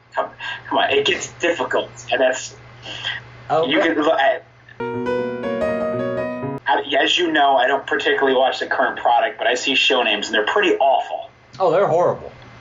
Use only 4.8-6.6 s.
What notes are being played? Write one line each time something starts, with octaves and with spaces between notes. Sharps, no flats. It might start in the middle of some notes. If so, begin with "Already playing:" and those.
Already playing: B2 A#4
B2
B4
A#3
A#3 C#5
D#5
A#3
D#5
B2
C#5
B3 D#5
C#3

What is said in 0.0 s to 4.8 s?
Come, come on, it gets difficult, and that's Oh, you can. I-